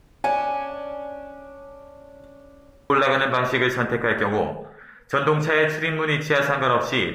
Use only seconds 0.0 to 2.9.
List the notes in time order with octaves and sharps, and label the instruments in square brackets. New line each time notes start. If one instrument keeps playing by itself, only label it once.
[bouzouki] C#4 D4 [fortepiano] G#5